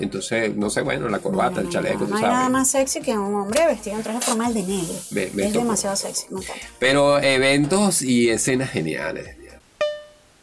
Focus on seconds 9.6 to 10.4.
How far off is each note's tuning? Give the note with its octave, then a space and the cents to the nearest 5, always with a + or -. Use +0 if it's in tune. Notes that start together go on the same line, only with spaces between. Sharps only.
D5 +30